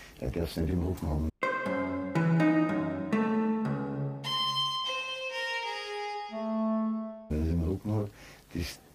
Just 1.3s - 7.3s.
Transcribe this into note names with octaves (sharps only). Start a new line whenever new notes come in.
C5
F#2
E3
D#4
F#2
A3
C#2
C6
C5
A#4
G#4
A3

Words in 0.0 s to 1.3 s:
Er darf es nicht im Rücken haben.